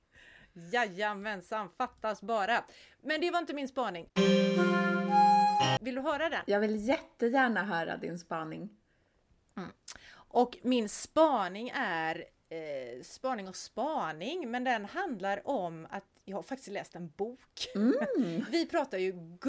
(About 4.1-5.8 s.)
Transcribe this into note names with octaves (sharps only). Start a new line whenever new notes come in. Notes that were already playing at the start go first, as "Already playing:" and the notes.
F3 G3
F4
G#5
C3 D#4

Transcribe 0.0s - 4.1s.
Jajamensan, fattas bara. Men det var inte min spaning.